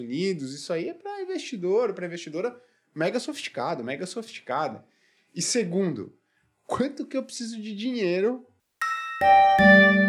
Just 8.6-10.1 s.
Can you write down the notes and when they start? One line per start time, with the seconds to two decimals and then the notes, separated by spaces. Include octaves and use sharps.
8.82 E6 A#6
9.21 D5 G5 A#6
9.59 G3 A3 G4 D5 A6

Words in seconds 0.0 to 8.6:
Unidos, isso aí é para investidor, para investidora mega sofisticado, mega sofisticada. E segundo, quanto que eu preciso de dinheiro